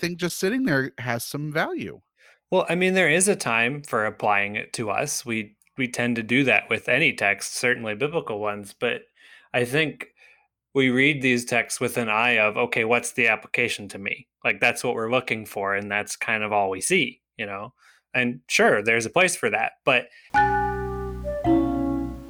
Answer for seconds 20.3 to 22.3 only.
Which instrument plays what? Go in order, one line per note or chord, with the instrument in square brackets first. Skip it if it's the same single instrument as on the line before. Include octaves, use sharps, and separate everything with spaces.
[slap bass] B1 C#4 [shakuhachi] G4 [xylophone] G#5 F#6 A6
[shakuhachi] D5
[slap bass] B1 C3 B3 [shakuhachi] C#4 [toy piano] E4 F5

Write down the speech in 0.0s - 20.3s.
think just sitting there has some value. Well, I mean, there is a time for applying it to us. We we tend to do that with any text, certainly biblical ones. But I think we read these texts with an eye of, okay, what's the application to me? Like that's what we're looking for, and that's kind of all we see, you know. And sure, there's a place for that, but